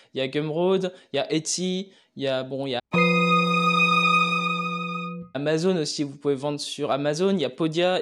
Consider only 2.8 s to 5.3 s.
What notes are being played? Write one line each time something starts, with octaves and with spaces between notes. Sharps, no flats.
F3 B4 D#6 C7